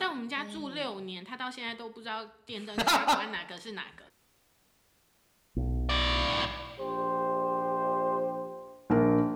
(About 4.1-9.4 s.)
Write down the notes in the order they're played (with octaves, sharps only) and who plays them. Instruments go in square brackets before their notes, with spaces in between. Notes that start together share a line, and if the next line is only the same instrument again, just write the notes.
[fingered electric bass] B1
[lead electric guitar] A2 D5
[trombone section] A#1 G4 C5
[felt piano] A#1 D4 A#4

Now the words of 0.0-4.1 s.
但我们家住六年，他到现在都不知道电灯该关哪个是哪个。